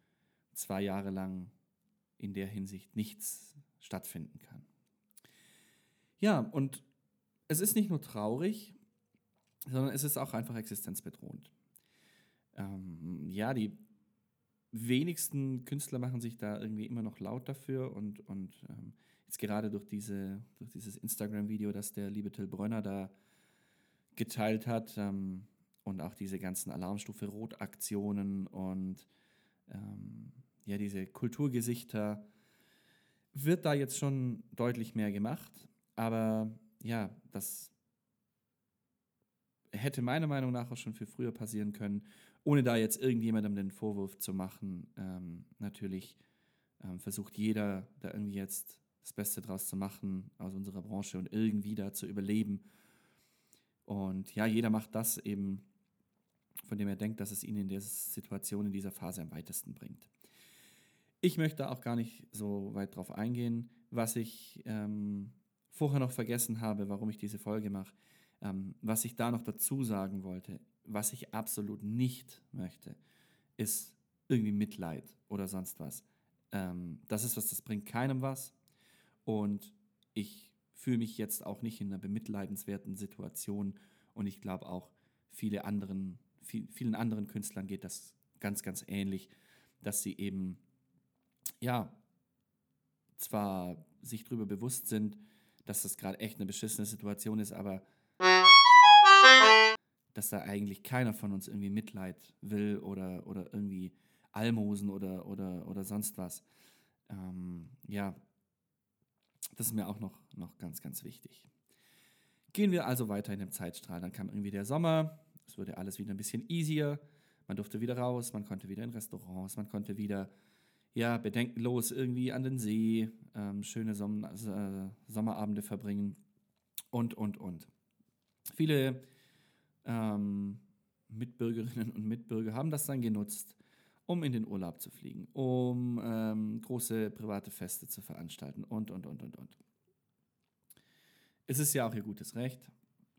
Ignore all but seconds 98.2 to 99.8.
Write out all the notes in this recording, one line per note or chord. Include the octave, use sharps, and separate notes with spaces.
F#3
C#6
B5
G#5
G4
C4
A3